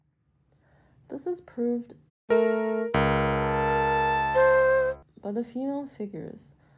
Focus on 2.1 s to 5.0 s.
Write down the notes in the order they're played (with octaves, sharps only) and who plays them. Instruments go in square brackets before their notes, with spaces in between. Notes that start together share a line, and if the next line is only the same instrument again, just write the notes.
[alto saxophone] A3 [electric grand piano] A#4
[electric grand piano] C#2 [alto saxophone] A#4
[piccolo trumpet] A5
[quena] C5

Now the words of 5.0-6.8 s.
by the female figures,